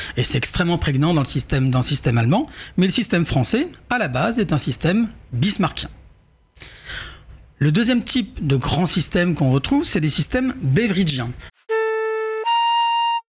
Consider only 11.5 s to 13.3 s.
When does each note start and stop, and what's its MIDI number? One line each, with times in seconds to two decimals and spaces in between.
11.69 12.43 69
12.45 13.17 82